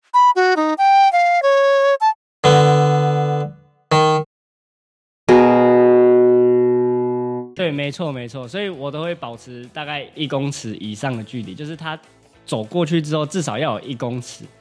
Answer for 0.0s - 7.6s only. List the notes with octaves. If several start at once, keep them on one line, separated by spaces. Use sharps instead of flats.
B5
F#4
D#4
G5
F5
C#5
A5
D3 B3
D#3
B2 G#4 A#4